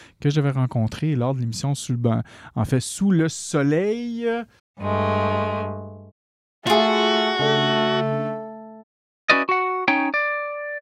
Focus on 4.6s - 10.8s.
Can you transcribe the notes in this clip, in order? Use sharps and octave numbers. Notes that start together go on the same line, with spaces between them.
G2 G#3 A3
A3 F4 F#4 G#4
C#3 A3 D4 A4
C#4 E4 F#4 B4 D5 D#5
F#4 F#5
C#4 D#4 C#5 G5
D5